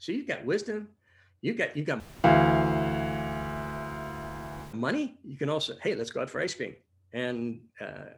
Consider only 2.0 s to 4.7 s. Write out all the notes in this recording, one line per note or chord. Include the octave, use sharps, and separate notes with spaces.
D2 E3 F5